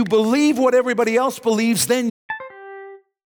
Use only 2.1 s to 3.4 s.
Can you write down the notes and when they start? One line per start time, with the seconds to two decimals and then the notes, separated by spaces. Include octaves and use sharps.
2.30 A5
2.40 C5
2.50 G4